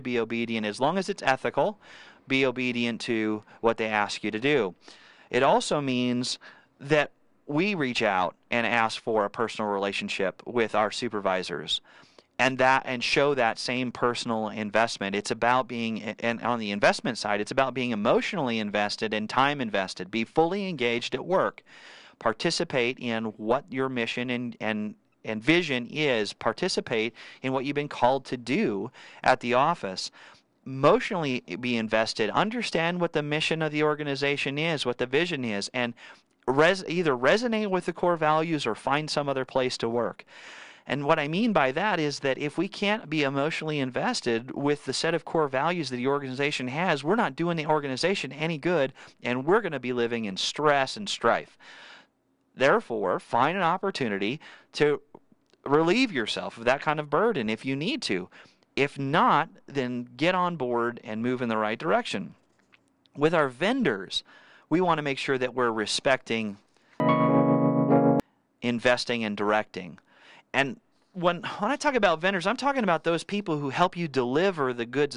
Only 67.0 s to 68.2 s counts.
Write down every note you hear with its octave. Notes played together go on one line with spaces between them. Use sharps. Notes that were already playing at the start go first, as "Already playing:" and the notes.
Already playing: C#3 E3 A#3 C#4 D#5 B5
C#6
C#3 E3 A#3 C#4
C#3 E3 A#3 C#4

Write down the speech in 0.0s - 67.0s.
be obedient as long as it's ethical. Be obedient to what they ask you to do. It also means that we reach out and ask for a personal relationship with our supervisors. And that and show that same personal investment. It's about being and on the investment side it's about being emotionally invested and time invested. Be fully engaged at work. Participate in what your mission and and and vision is. Participate in what you've been called to do at the office emotionally be invested understand what the mission of the organization is what the vision is and res- either resonate with the core values or find some other place to work. And what I mean by that is that if we can't be emotionally invested with the set of core values that the organization has, we're not doing the organization any good, and we're going to be living in stress and strife. Therefore, find an opportunity to relieve yourself of that kind of burden if you need to. If not, then get on board and move in the right direction. With our vendors, we want to make sure that we're respecting